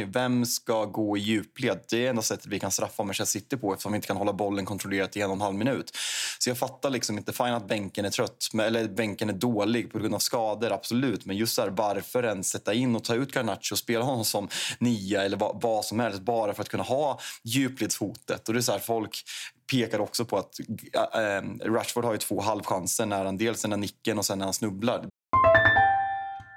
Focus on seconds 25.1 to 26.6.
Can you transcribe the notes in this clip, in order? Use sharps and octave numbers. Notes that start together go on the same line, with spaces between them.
C6
E5
A6
A6
G5